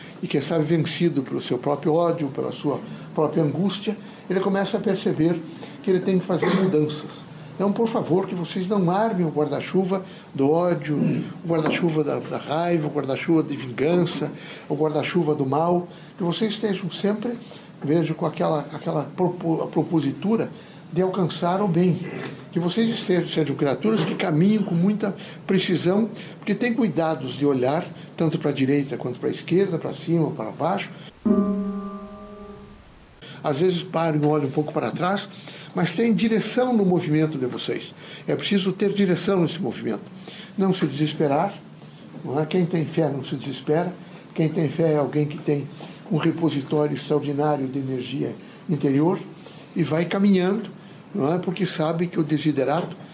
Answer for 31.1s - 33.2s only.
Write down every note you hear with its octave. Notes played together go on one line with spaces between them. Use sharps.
G3 G#3